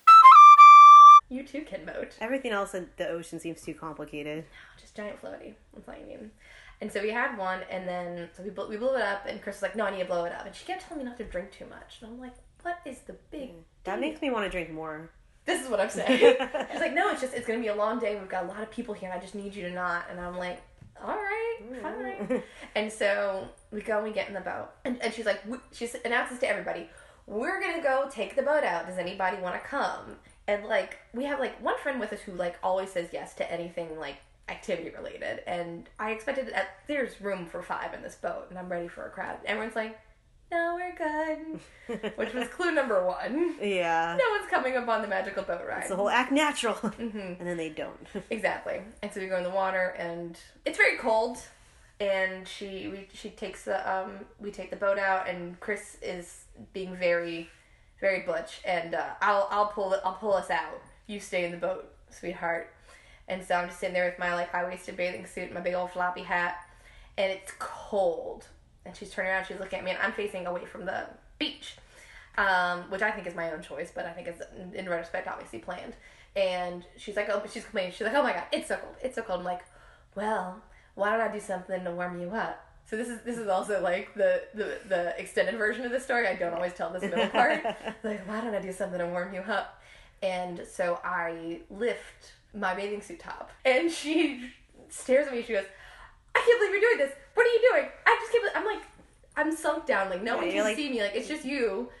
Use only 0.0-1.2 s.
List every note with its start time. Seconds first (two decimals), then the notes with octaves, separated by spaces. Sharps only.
0.07 E6
0.23 C6
0.32 E6
0.35 D6
0.58 D6